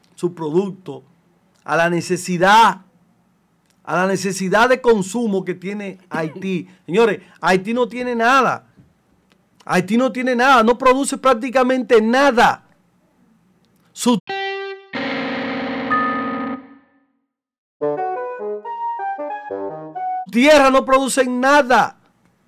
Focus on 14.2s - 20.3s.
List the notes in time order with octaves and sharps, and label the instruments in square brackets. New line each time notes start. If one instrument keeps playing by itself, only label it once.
[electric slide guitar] G4
A#3 C4 C#4
[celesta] D#6 A6
[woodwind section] D3
F#4
B4
G#3
A#5
G5
D4
G#5
G2
D#3
F#5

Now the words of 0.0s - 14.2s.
su producto a la necesidad, a la necesidad de consumo que tiene Haití. Señores, Haití no tiene nada. Haití no tiene nada, no produce prácticamente nada. Su